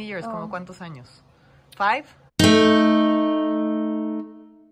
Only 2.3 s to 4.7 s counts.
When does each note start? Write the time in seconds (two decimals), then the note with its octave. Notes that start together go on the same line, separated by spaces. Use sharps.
2.39 A3 D#4